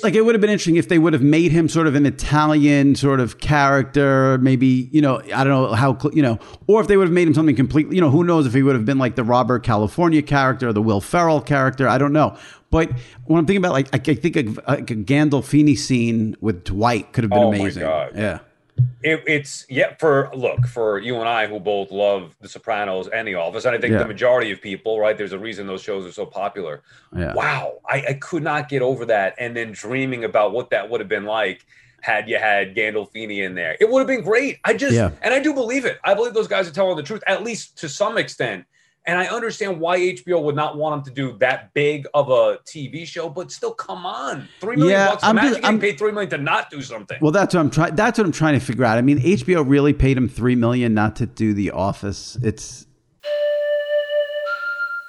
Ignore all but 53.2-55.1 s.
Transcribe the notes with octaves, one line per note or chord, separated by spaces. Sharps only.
D5
F6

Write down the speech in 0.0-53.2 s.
It, like it would have been interesting if they would have made him sort of an Italian sort of character, maybe you know I don't know how you know, or if they would have made him something completely you know who knows if he would have been like the Robert California character, or the Will Ferrell character, I don't know. But when I'm thinking about like I, I think a, like a Gandolfini scene with Dwight could have been Oh my amazing. God. Yeah, It, it's yeah for look for you and I who both love The Sopranos and The Office, and I think Yeah. the majority of people, right? There's a reason those shows are so popular. Yeah. Wow, I, I could not get over that, and then dreaming about what that would have been like had you had Gandolfini in there. It would have been great. I just Yeah. and I do believe it. I believe those guys are telling the truth, at least to some extent. And I understand why HBO would not want him to do that big of a TV show, but still, come on, three million Yeah, bucks. I'm Imagine just- getting I'm- paid three million to not do something. Well, that's what I'm trying. That's what I'm trying to figure out. I mean, HBO really paid him three million not to do The Office. It's